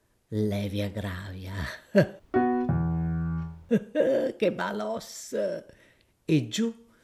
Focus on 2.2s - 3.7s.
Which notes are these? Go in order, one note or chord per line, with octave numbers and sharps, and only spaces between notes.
B3 F#4
E2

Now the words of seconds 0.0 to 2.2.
Levia Gravia.